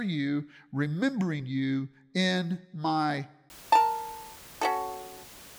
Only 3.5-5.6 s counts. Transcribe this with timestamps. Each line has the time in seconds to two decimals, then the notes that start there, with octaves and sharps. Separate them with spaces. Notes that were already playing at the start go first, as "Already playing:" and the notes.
3.72 A#4 A5
4.61 C#4 F#4 A4